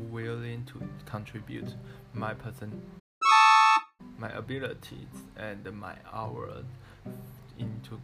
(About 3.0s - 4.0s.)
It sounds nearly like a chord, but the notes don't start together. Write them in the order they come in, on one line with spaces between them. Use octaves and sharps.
E6 C#6 D#6 A5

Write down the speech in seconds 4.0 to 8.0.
my abilities and my hours into